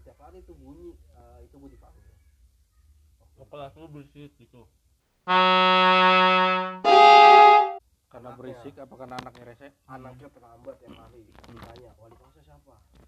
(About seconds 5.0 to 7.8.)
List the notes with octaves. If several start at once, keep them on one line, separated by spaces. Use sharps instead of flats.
F#3
G4 G#4 F5